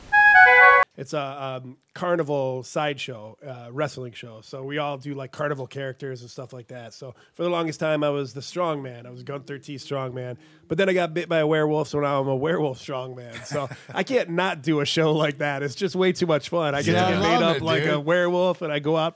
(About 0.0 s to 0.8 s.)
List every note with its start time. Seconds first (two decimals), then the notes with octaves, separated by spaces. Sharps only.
0.13 G#5
0.35 F#5
0.46 B4
0.61 C#5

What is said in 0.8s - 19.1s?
It's a um, carnival sideshow uh, wrestling show. So we all do like carnival characters and stuff like that. So for the longest time, I was the strong man. I was Gunther T. Strongman. But then I got bit by a werewolf, so now I'm a werewolf strongman. So I can't not do a show like that. It's just way too much fun. I get Yeah, to get made up it, like a werewolf, and I go out